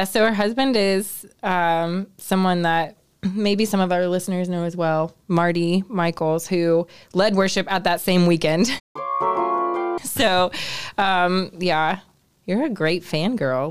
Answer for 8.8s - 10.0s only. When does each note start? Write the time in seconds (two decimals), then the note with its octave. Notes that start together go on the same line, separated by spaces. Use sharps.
8.95 C#5 F5 C6 D6
9.20 F#3 A3 A#4 E5
9.35 C#4 F4 C#6
9.54 B4 D5
9.74 D5 F5 G5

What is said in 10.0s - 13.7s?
So, um, yeah, you're a great fangirl.